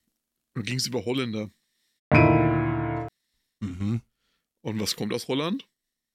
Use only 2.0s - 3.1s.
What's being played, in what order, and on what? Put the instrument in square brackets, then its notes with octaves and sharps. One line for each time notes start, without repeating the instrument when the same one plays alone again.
[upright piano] D2 A#2 D#3 E4 D7 D#7